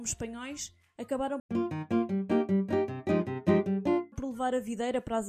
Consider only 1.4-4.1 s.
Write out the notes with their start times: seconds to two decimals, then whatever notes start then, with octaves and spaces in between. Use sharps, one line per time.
1.51 A#3 F4
1.71 D#3
1.91 A#3 F4
2.09 G3
2.29 A#3 D#4 G4
2.49 G3
2.68 A#3 D#4 G4
2.88 C3
3.07 F3 G#3 D#4 G4
3.27 C3
3.47 F3 G#3 D#4 G4
3.66 G3
3.85 D4 F4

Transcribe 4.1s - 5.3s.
por levar a videira para as